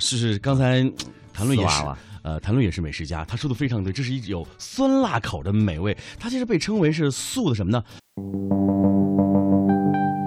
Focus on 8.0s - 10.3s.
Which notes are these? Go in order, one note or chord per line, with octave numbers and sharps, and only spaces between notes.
G2
G2
G2
G2
G2
D3
G2
G2
G2
G3 G5
D3
G5